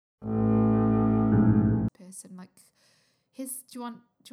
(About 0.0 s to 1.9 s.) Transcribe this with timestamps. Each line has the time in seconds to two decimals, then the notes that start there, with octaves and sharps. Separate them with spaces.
0.24 A1
1.32 A#1 G#2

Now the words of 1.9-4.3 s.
person. Like, his do you want do